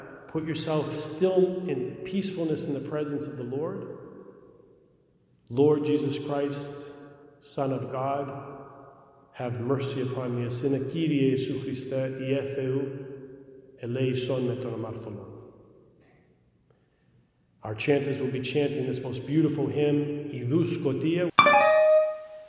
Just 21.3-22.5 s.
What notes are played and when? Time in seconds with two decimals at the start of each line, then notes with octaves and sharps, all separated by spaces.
21.39 D6
21.46 D5
21.53 G#5
21.61 D#5